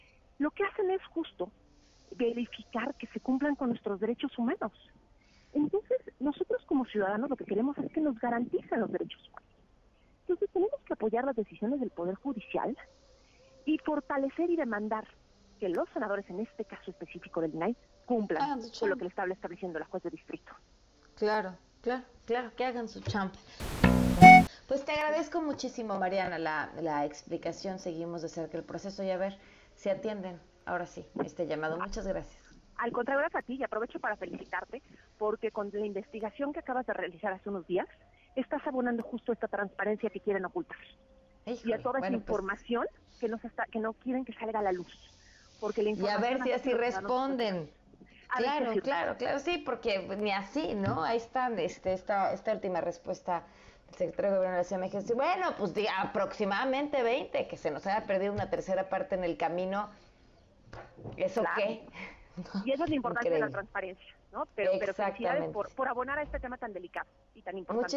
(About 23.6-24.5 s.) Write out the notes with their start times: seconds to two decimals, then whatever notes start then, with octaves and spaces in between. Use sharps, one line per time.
23.83 B1
24.22 F3 A3 C4 F#5